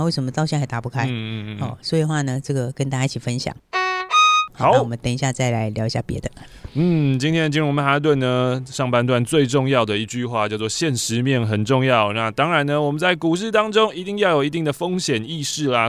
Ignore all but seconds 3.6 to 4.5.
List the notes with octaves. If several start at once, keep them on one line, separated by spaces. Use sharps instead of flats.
F#4
D#6